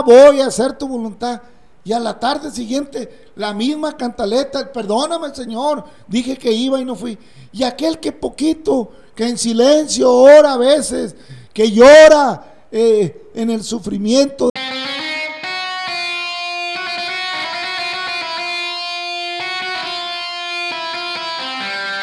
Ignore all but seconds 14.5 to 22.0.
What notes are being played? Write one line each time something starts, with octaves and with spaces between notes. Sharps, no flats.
C4
C4
C#4
D#4
F#4
F4
F#4
F4
F4
F#4
D#4
E4
F4
F#4
F4
F#4
F4
E4
F4
F#4
F#4
E4
F4
E4
F4
E4
C4
G3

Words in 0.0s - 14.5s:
voy a hacer tu voluntad. Y a la tarde siguiente, la misma cantaleta, perdóname Señor, dije que iba y no fui. Y aquel que poquito, que en silencio ora a veces, que llora, eh, en el sufrimiento